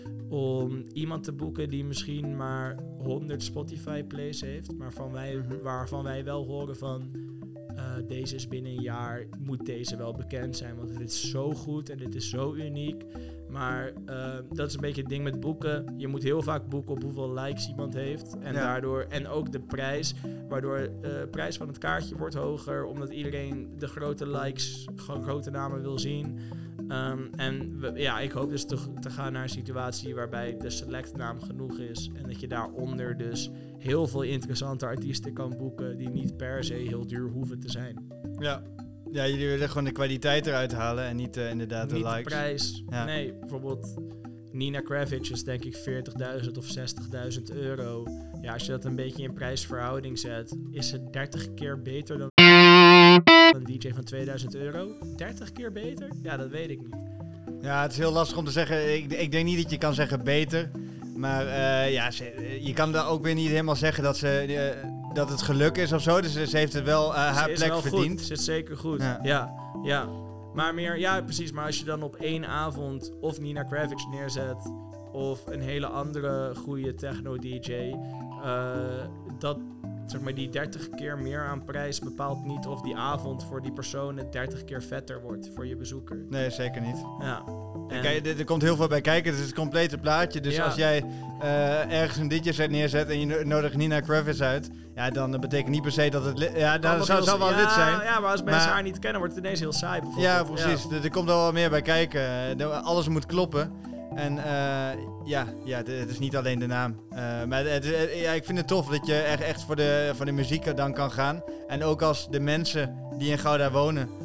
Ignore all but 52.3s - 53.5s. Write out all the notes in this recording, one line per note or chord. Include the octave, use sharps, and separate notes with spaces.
F3
E4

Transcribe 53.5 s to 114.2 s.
een DJ van 2000 euro? 30 keer beter? Ja, dat weet ik niet. Ja, het is heel lastig om te zeggen. Ik, ik denk niet dat je kan zeggen beter. Maar eh, ja, ze- je kan daar ook weer niet helemaal zeggen dat, ze, eh, dat het geluk is of zo. Dus ze heeft het wel eh, haar Ze plek wel verdiend. Goed. Ze is zeker goed. Ja. Ja. ja, Maar meer, ja, precies. Maar als je dan op één avond of Nina Kravitz neerzet of een hele andere goede techno-DJ, eh, dat zeg maar die 30 keer meer aan prijs bepaalt niet of die avond voor die persoon het 30 keer vetter wordt voor je bezoeker. Nee, zeker niet. Ja. En- Kijk, er, er komt heel veel bij kijken. Het is het complete plaatje. Dus Ja. als jij eh, ergens een DJ-set neerzet en je no- nodigt Nina Kravitz uit, ja, dan betekent niet per se dat het. Ja, dat zou, zou wel lid zijn. Ja, maar als mensen Maar- haar niet kennen, wordt het ineens heel saai. bijvoorbeeld. Ja, precies. Er, er komt wel meer bij kijken. Alles moet kloppen. En eh, ja, ja, de- het is niet alleen de naam. Eh, maar het, het- ja, ik vind het tof dat je echt, echt voor, de, voor de muziek dan kan gaan. En ook als de mensen die in Gouda wonen